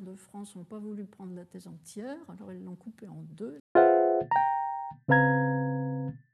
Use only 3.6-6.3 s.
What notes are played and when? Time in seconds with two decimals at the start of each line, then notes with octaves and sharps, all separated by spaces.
3.75 F4 G#4 B4 C5 E5 F#5
4.31 G5 A#5
5.08 C#3 C4 B4 F5 A#5 G#6